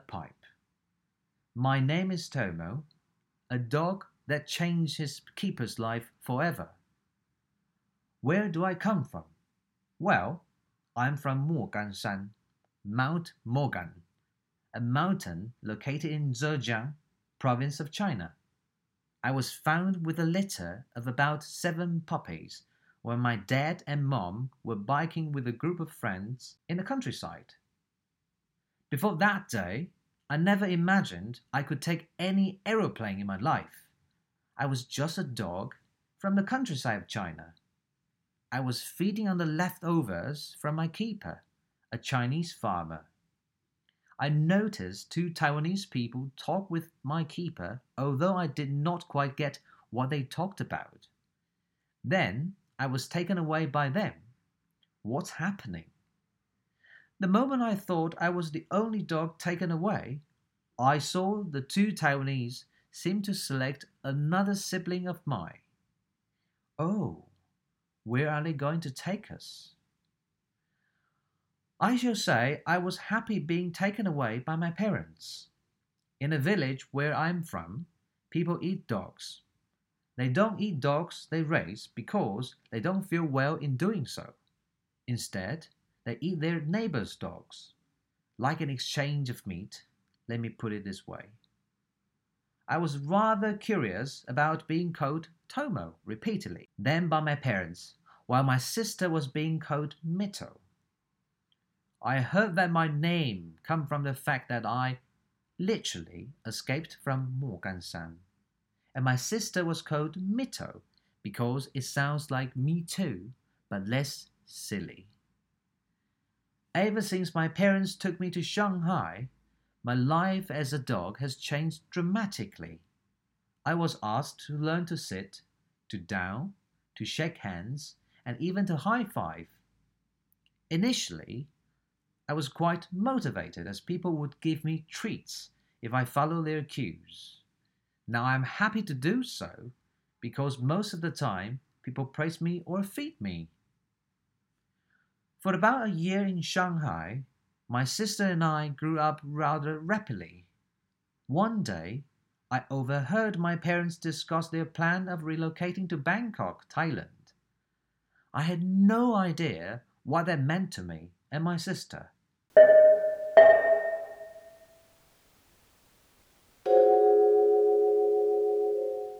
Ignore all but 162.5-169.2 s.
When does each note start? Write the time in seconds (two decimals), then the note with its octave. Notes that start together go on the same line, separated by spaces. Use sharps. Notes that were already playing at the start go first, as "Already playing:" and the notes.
162.57 D#5
163.37 E5
166.66 F4 F#4 G#4 C5 C#5 F#5